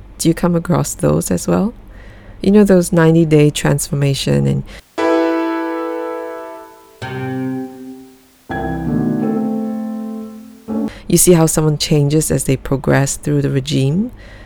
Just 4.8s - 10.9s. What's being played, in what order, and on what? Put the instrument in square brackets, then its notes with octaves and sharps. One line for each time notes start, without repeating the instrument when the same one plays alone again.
[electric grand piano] E4 G4 A4 B4
[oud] C3
[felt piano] C2 E3 G5 G#6
B2 D3 D#3 A3
A3 C4 A4
A3 A#3 C#4 D4